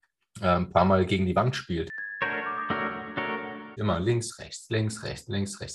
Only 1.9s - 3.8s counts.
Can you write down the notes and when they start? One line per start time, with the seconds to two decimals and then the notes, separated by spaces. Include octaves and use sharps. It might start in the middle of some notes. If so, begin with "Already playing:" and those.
Already playing: A6
1.98 G#6
2.22 A3 D4 F#4 A#4 C#5 G6
2.33 F6
2.46 D6
2.57 D#6
2.70 A3 D4 F#4 A#4 C#5
3.17 A3 D4 F#4 A#4 C#5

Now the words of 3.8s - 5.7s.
Immer links, rechts, links, rechts, links, rechts.